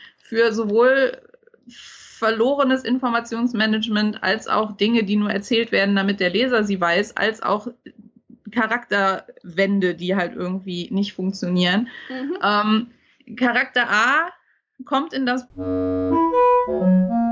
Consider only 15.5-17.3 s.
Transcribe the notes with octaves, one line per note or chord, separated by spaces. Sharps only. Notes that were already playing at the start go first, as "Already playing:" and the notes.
F#2
E4
B4
D2
F#3
A#3